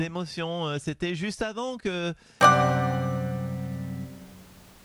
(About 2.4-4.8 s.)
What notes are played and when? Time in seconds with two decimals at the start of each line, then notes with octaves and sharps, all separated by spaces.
2.41 F#2 C3 G3 C4 D5 F#5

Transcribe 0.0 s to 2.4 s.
d'émotions. Euh, C'était juste avant que.